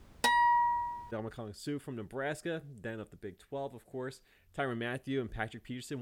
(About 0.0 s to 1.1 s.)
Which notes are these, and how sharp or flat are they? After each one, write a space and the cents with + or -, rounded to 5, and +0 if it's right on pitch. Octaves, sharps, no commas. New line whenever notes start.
A#5 +45